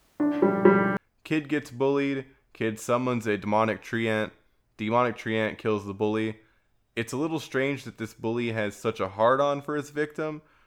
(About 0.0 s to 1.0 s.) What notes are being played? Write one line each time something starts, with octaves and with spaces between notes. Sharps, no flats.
D4
G3
G3